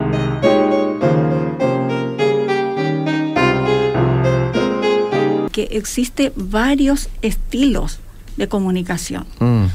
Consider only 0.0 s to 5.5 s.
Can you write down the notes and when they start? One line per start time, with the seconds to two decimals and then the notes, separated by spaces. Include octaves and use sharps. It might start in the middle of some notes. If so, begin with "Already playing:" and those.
Already playing: C2 C3 D#3 G#3
0.13 D#5
0.42 A#2 G#3 D#4 G4 C#5
0.71 C#5
1.01 D#2 C#3 F3 A#3 C5
1.30 C5
1.60 C3 F3 A#3 C#4 G4 C5
1.89 A#4
2.19 C#3 G3 A#3 G#4
2.48 G4
2.76 D#3 G3 C#4 G4
3.06 D#4
3.36 C#2 C3 G3 C4 F4
3.66 G#4
3.94 C2 C3 F3
4.24 C5
4.54 A#2 G#3 C4 A#4
4.83 G#4
5.12 C#3 G3 A#3 D#4 G4 G#4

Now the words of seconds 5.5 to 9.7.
Que existe varios estilos de comunicación, mm.